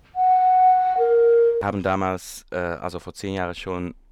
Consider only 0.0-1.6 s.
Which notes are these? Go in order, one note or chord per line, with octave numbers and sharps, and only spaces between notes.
F#5
A#4